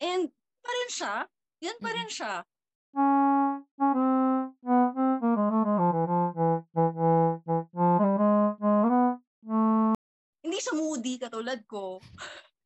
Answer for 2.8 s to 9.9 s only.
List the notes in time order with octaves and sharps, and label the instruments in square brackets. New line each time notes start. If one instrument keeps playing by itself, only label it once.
[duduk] C#4
C#4
C4
B3
C4
A#3
G#3
A3
G#3
F3
E3
F3
E3
E3
E3
E3
F3
G#3
G3
G#3
G#3
A#3
B3
A3